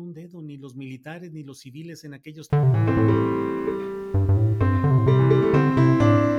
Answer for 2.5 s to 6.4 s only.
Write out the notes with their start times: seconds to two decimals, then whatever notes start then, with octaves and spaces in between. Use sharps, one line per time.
2.53 D3
2.63 C3
2.73 A2 E3
2.87 C4
2.97 A2 A3
3.08 G3
3.67 G3
4.14 G2
4.29 G2
4.37 A2
4.61 G2 C4
4.84 D3
4.91 C3
4.98 A2
5.06 C3 G3
5.19 E3
5.30 G3
5.42 A3
5.53 D3 C4
5.77 C3 E4
6.00 A2 D4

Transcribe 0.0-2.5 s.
un dedo, ni los militares ni los civiles en aquellos